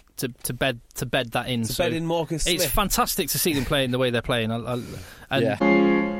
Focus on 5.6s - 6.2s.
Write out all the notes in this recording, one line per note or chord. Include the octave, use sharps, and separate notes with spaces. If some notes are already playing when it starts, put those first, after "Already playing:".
Already playing: F3 G#3 C#4 C7